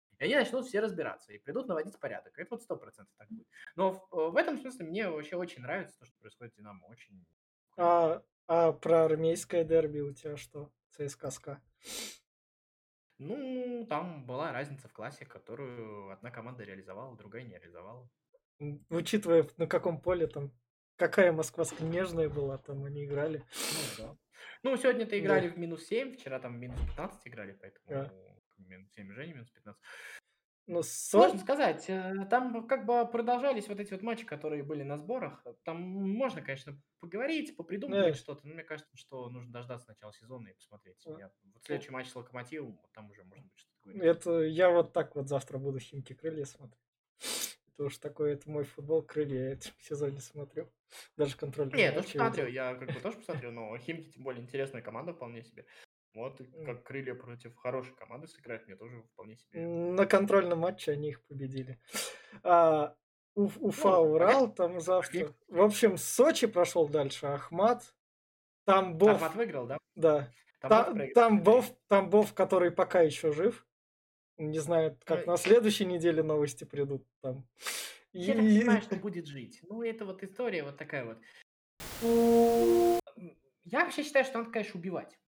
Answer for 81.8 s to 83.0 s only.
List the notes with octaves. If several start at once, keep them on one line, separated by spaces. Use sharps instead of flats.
A#3
F4